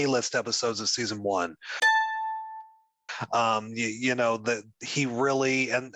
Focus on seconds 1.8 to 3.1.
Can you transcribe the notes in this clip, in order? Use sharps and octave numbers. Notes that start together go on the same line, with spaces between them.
A5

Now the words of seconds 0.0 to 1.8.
list episodes of season one.